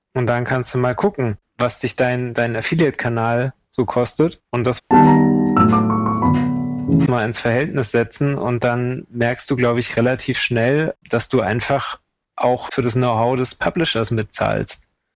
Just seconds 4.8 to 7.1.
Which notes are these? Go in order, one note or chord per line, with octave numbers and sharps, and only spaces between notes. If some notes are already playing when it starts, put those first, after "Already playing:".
D#3 G3 B3 A5
A#5
A2 F#3 A3 E6
D6
C#6
C#6
D3 F#3 B3 B5
C#3 E3 A3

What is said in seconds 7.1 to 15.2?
mal ins Verhältnis setzen und dann merkst du, glaube ich, relativ schnell, dass du einfach auch für das Know-how des Publishers mitzahlst.